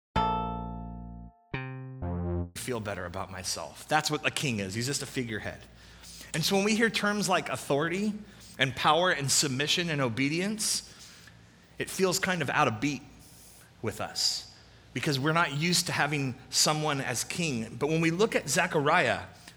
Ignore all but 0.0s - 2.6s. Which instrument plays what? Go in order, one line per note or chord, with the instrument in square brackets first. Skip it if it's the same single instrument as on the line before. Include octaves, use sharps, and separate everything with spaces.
[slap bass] A#1 [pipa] A#3 A4
[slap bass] C3
[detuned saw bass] F2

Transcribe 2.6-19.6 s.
feel better about myself. That's what a king is. He's just a figurehead. And so when we hear terms like authority and power and submission and obedience, it feels kind of out of beat with us because we're not used to having someone as king. But when we look at Zechariah,